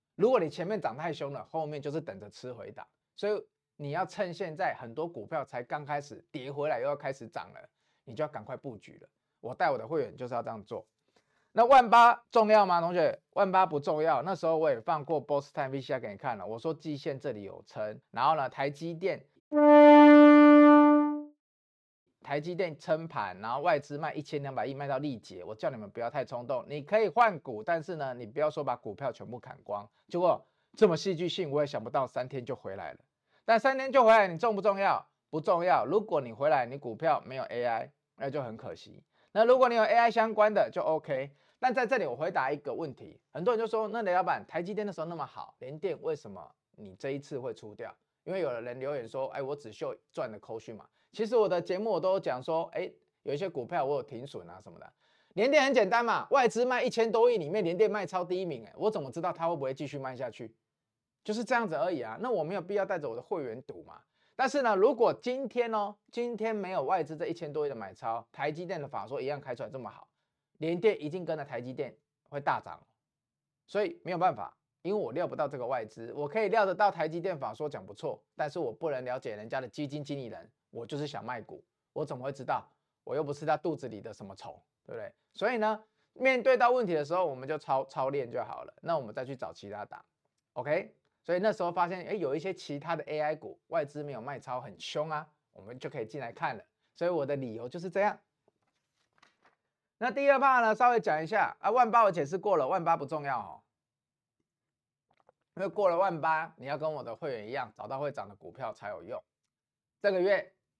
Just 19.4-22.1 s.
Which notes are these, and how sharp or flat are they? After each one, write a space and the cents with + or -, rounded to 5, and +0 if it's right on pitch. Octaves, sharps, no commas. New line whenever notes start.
D4 +10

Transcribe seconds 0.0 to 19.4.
如果你前面涨太凶了，后面就是等着吃回档。所以你要趁现在很多股票才刚开始跌回来，又要开始涨了，你就要赶快布局了。我带我的会员就是要这样做。那万八重要吗，同学？万八不重要。那时候我也放过 Boss Time VCR 给你看了，我说季线这里有撑，然后呢，台积电。